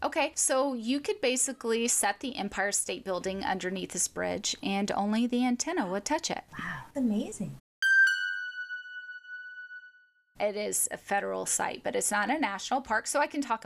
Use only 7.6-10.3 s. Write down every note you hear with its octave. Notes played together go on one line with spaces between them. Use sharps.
G6
F#6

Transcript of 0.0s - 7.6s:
Okay, so you could basically set the Empire State Building underneath this bridge and only the antenna would touch it. Wow, amazing.